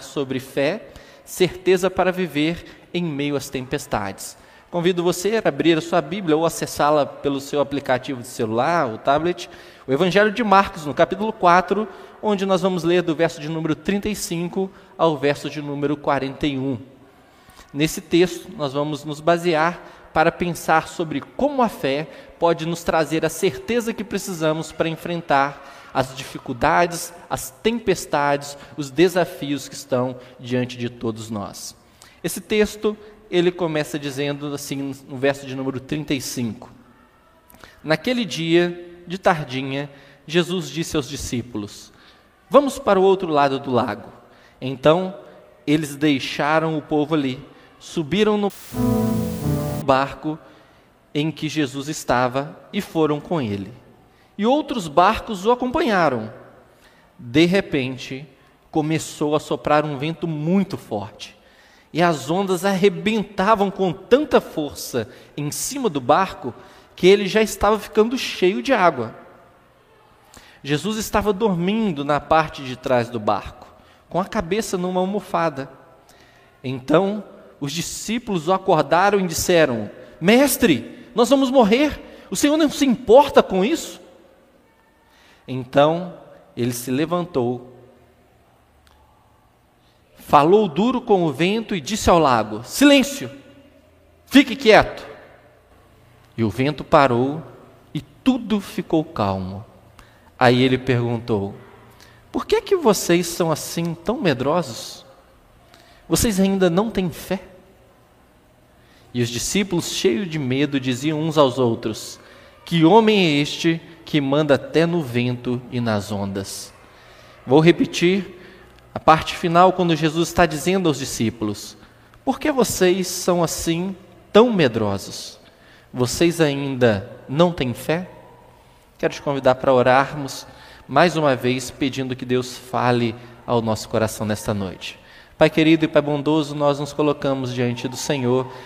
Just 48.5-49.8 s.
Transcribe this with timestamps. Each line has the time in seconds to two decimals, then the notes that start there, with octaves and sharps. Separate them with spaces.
48.73 A1 A#2 A3 B3
49.05 A#1 F2
49.40 E2 A#2 D3 G#3